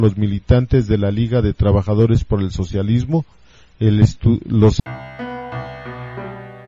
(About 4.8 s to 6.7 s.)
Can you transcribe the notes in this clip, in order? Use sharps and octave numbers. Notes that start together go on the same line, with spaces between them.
C2
B3
C2
B2
G3